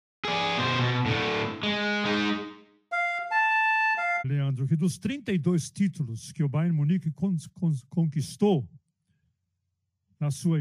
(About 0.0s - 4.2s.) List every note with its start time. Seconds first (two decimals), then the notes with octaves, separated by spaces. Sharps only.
0.25 G#4 D5
0.58 B2 C5
0.79 B2
1.06 A2 D3
1.63 G#3
2.05 G#3 D#4
2.92 F5
3.31 A5
3.98 F5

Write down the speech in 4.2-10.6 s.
Leandro, que dos 32 títulos que o Bayern Munique conquistou na sua